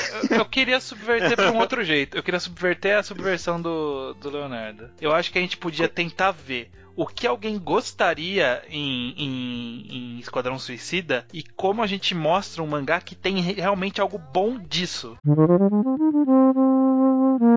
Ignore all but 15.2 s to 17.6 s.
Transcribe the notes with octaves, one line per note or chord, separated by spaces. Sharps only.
D3
D#3
F3
G3
G#3
C4
D#4
D4
C4
C4
A#3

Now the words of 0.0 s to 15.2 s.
queria, eu queria subverter de um outro jeito. Eu queria subverter a subversão do, do Leonardo. Eu acho que a gente podia tentar ver o que alguém gostaria em, em, em, Esquadrão Suicida e como a gente mostra um mangá que tem realmente algo bom disso,